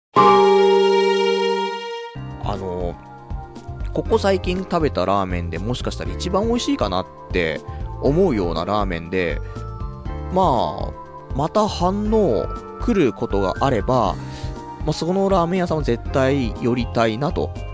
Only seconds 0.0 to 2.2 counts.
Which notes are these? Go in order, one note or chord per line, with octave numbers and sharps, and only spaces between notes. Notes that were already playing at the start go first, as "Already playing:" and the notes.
G3 G#4 A#4 C6 D6